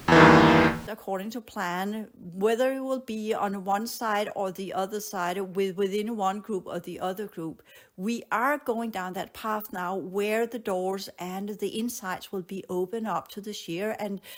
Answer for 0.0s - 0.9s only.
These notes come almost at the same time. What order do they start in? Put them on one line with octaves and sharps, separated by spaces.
E2 E3 D#3 G2 A#3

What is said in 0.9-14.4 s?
according to plan, whether it will be on one side or the other side, with, within one group or the other group, we are going down that path now where the doors and the insights will be open up to the sheer and,